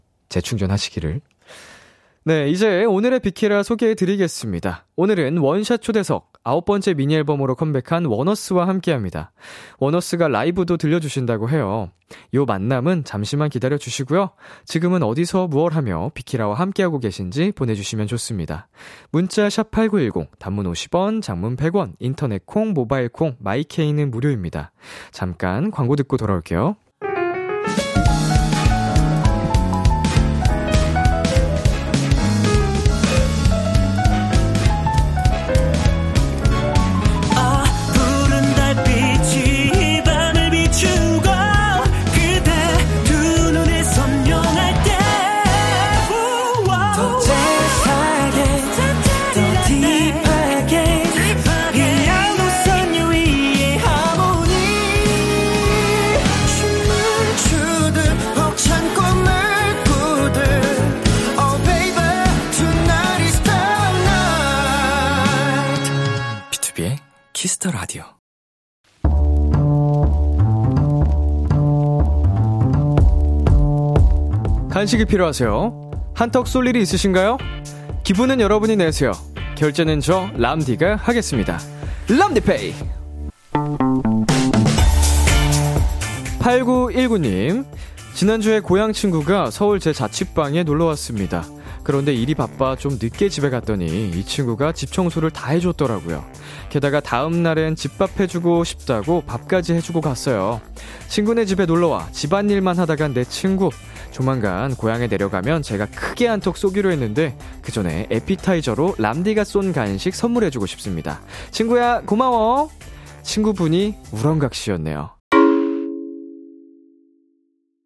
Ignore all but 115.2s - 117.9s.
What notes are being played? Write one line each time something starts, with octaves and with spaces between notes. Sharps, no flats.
C#4 E4 G#4 C#5 C6 C#6